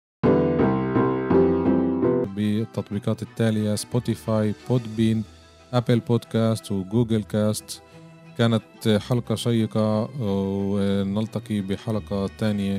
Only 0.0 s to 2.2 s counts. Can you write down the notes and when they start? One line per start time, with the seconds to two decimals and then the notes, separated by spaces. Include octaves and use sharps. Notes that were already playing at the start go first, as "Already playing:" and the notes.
0.23 E2 D3 G3 B3
0.59 C2 C3 G3
0.95 C2 C3 G3
1.30 F2 E3 G3 C4 G4
1.65 F2 E3 G3 C4 G4
2.02 C3 F3 B3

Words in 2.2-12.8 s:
بالتطبيقات التالية Spotify Podbean Apple Podcast و Google Cast كانت حلقة شيقة ونلتقي بحلقة تانية.